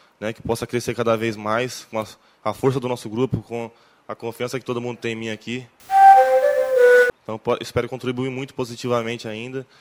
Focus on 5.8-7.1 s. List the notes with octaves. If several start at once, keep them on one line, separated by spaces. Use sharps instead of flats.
G5
C5
D5
C5
B4